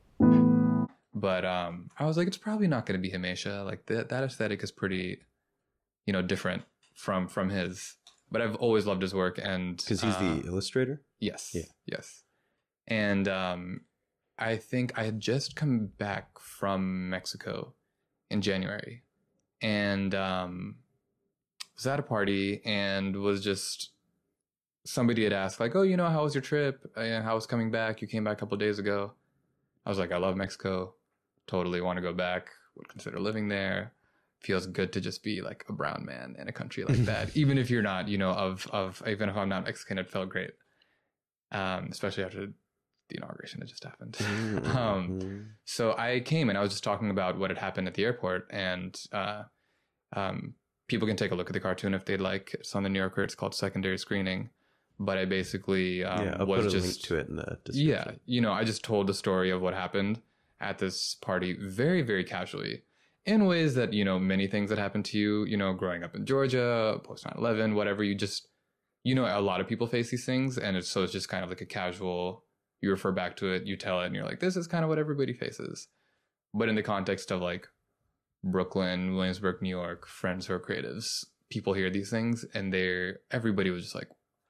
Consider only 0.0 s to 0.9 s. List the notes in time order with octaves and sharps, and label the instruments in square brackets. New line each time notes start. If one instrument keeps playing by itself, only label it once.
[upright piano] A2 E3 B3